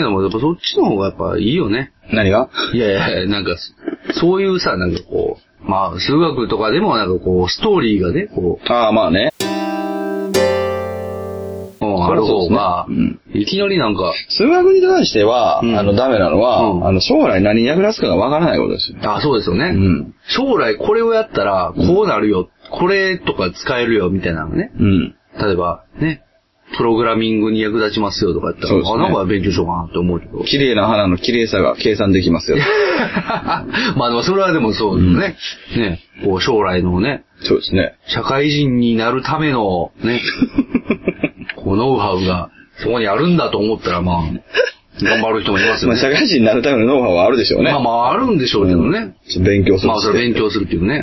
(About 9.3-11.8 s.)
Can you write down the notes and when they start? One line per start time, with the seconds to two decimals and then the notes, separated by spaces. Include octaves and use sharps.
9.40 G3 D#4 E4 G4
10.34 F#2 A3 G4 C5 D5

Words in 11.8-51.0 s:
うんある方がいきなりなんか、数学に関しては、うんあの、ダメなのは、うんあの、将来何に役立つかがわからないことですよ。あ、そうですよね。うん。将来これをやったら、こうなるよ、これとか使えるよ、みたいなのね。うん。例えば、ね、プログラミングに役立ちますよとか言ったら、そうですねあ、なんか勉強しようかなって思うけど。綺麗な花の綺麗さが計算できますよ。まあでもそれはでもそうですね。ね、こう将来のね、そうですね。社会人になるためのね、こうノウハウがそこにあるんだと思ったらまあ、頑張る人もいますよまあ、ね。社会人になるためのノウハウはあるでしょうね。まあまああるんでしょうけどね。うん勉強するまあそれ勉強するっていうね。